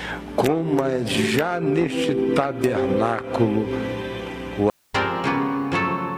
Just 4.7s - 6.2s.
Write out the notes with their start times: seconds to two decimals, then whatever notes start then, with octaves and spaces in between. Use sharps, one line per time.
4.94 F3 G#3 C4 G4 A#4 D5
5.24 C#3 A#3 B3
5.72 F3 F#3 A3 A4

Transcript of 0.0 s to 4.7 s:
Coma já neste tabernáculo o